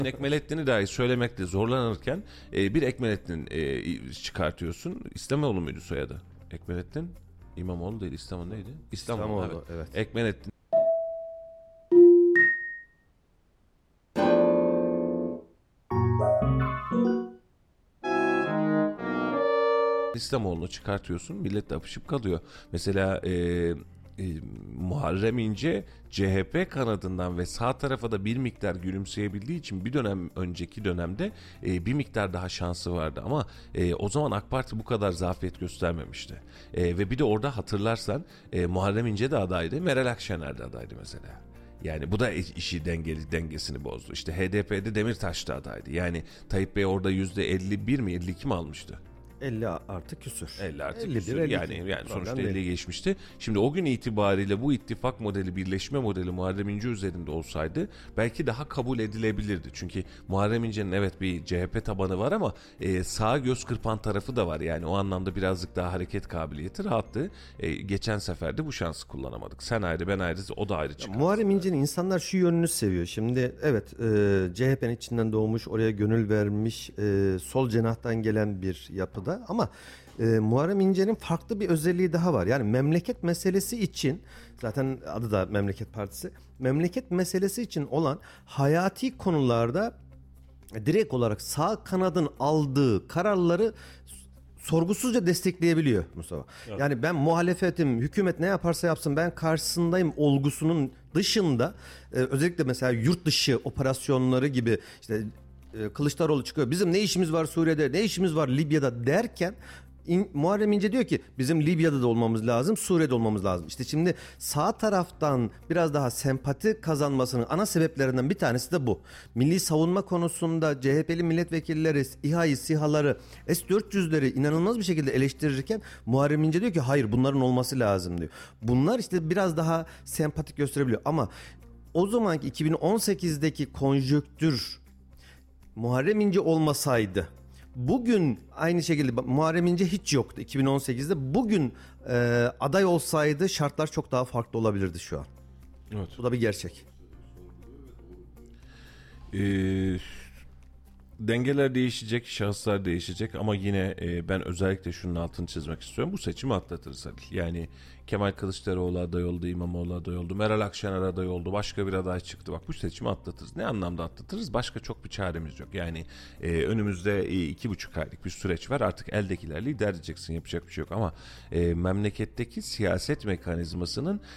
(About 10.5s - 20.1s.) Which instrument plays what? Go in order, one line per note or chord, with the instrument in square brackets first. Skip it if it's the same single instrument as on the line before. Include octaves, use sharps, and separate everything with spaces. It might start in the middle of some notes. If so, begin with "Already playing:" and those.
[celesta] E5
F4
A#6
[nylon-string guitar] E2 F3 A3 D4 B4 G5
[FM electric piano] F#2 A#2 F#4 G#5 A#5 C#6
G#4 C#5 D#5 E5 F#5
B1 C3 G3 A3 C#6 D#6
C6 C#6 D#6 E6 F#6 A6
F#3 A#3 B4
F#4 F#6
[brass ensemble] C#2 C4 E4 F#4 E5 G#5
D#3 G#3
B1 E2 A#3
C#4 A#4 D5